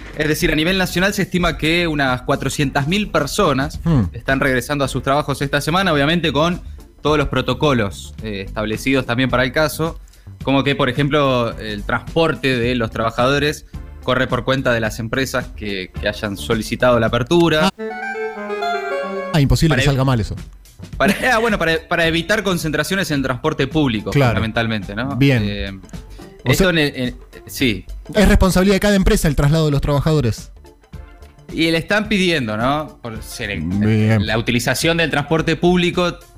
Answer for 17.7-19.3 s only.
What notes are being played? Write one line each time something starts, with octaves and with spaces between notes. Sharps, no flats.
A3
F#5
G5
A4
G#3
G#4
F5
G4
C#5
G3
C#5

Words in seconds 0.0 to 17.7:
Es decir, a nivel nacional se estima que unas 400.000 personas Hmm. están regresando a sus trabajos esta semana, obviamente con todos los protocolos eh, establecidos también para el caso, como que, por ejemplo, el transporte de los trabajadores corre por cuenta de las empresas que, que hayan solicitado la apertura.